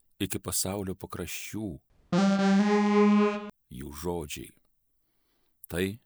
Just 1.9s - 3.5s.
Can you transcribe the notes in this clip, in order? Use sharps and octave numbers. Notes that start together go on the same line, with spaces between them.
F3
G3
G3
G#3